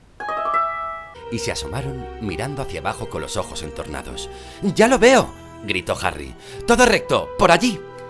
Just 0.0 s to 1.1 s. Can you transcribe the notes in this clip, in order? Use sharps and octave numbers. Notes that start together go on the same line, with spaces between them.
G#5
D#5
E5
D6
E5